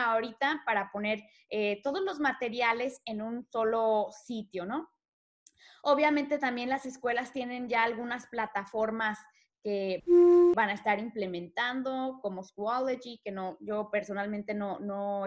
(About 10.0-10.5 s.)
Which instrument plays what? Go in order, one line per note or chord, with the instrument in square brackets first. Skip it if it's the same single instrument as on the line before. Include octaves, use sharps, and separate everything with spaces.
[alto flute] F4